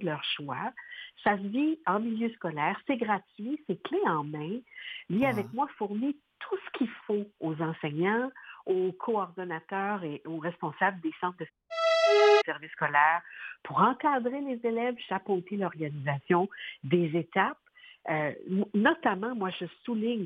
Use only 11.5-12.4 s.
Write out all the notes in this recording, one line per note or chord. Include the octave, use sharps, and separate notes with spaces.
E5
G#4